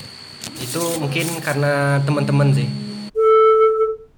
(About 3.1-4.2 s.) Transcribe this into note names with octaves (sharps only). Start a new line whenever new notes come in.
A4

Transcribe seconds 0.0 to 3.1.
Itu mungkin karena teman-teman sih.